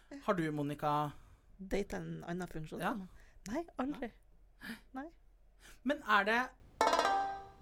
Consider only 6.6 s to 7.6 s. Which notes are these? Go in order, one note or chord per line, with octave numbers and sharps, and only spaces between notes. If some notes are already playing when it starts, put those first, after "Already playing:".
A4
D#4
E4
D#4
G4